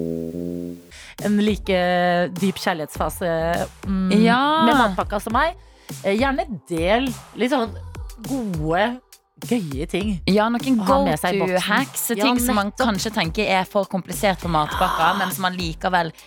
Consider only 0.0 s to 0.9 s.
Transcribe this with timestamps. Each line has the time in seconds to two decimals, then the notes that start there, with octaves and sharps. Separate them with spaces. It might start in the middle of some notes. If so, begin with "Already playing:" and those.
Already playing: E2
0.33 F2